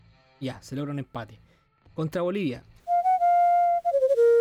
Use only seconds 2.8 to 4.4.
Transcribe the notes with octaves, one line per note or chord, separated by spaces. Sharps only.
F5
F#5
F5
F5
C#5
C5
C#5
A#4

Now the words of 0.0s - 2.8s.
Ya, se logra un empate. Contra Bolivia,